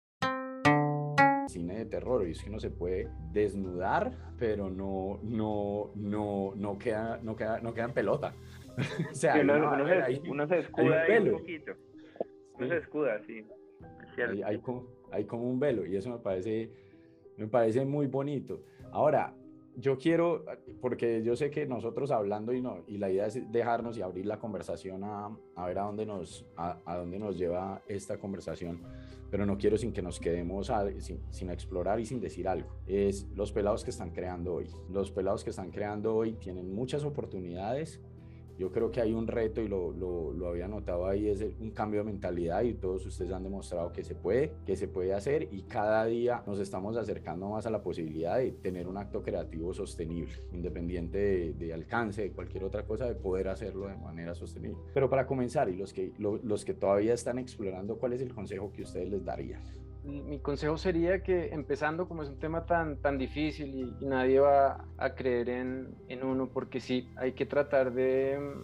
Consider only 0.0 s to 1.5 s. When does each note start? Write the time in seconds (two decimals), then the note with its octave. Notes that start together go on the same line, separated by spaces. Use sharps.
0.22 C4
0.65 D3
1.18 C#4